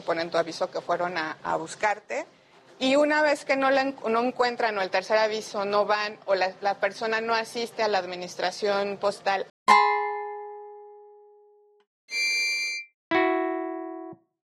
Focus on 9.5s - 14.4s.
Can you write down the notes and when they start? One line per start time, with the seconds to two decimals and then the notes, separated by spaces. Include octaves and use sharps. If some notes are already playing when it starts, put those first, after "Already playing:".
9.68 G#4 A5 B5 C6
12.11 C7 D7
13.11 E4 F#4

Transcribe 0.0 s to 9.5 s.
ponen tu aviso que fueron a, a buscarte. Y una vez que no, la no encuentran o el tercer aviso no van o la, la persona no asiste a la administración postal